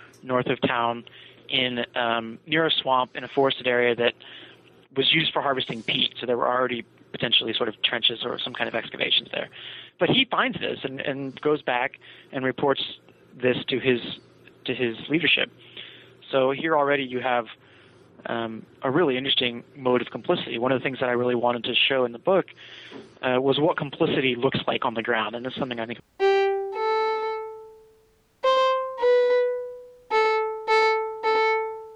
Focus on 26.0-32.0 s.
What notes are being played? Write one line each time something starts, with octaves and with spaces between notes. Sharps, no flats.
G4
A4
C5
B4
A4
A4
A4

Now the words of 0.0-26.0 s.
north of town, in um, near a swamp in a forested area that was used for harvesting peat. So there were already potentially sort of trenches or some kind of excavations there. But he finds this and, and goes back and reports this to his to his leadership. So here already you have um, a really interesting mode of complicity. One of the things that I really wanted to show in the book uh, was what complicity looks like on the ground, and this is something I think